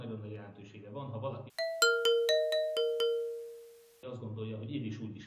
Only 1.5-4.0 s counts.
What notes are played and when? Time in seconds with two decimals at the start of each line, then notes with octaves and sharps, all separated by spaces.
1.59 E5
1.82 A#4 F6
2.05 A#4
2.29 D#5
2.52 D#5
2.77 A#4
3.00 A#4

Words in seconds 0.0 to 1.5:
nagyon nagy jelentősége van. Ha valaki